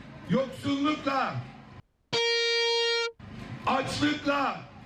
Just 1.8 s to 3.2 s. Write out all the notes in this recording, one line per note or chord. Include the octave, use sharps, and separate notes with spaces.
A#4